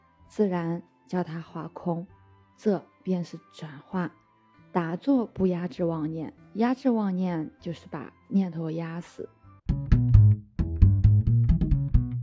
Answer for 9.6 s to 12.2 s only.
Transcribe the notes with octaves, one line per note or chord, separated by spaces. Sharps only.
C#3
B2
G#2
E2
G2
G#2
A#2
E3
D#3
C#3
B2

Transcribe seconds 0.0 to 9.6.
自然叫它化空，这便是转化。打坐不压制妄念，压制妄念就是把念头压死，